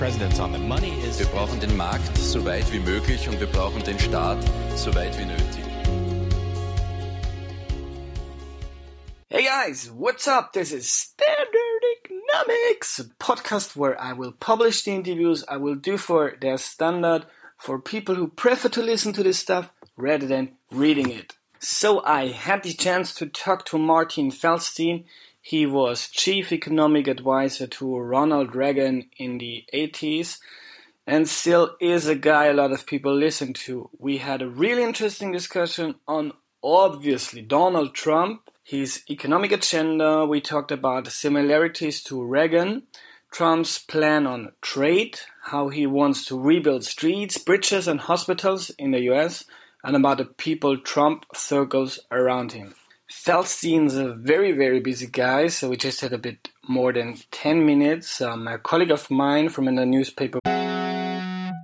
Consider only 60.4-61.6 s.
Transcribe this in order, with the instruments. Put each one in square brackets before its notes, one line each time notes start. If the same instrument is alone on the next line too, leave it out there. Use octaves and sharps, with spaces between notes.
[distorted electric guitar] F#3 [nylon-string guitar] C4 G#4 E5 [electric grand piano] F#5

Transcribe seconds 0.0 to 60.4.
presidents on them. Money is. Wir brauchen den Markt so weit wie möglich und wir brauchen den Staat so weit wie nötig. Hey guys, what's up? This is Standard Economics, a podcast where I will publish the interviews I will do for Der Standard for people who prefer to listen to this stuff rather than reading it. So I had the chance to talk to Martin Feldstein. He was chief economic advisor to Ronald Reagan in the 80s and still is a guy a lot of people listen to. We had a really interesting discussion on obviously Donald Trump, his economic agenda. We talked about similarities to Reagan, Trump's plan on trade, how he wants to rebuild streets, bridges, and hospitals in the US, and about the people Trump circles around him. Feldstein's a very, very busy guy, so we just had a bit more than 10 minutes. Um, a colleague of mine from the newspaper